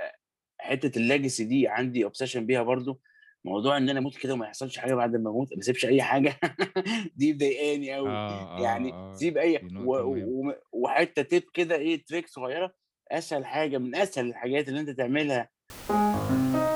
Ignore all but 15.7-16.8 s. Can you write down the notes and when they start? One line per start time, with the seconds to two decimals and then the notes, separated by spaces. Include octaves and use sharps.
15.89 G#3
16.13 G#1
16.29 C3
16.54 D#4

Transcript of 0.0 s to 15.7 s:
حتة ال legacy دي عندي obsession بيها برضو موضوع إن أنا أموت كده وما يحصلش حاجة بعد ما أموت ما أسيبش أي حاجة دي مضايقاني قوي آه آه يعني آه سيب أي و- و- وحتة tip كده إيه trick صغيرة أسهل حاجة من أسهل الحاجات اللي أنت تعملها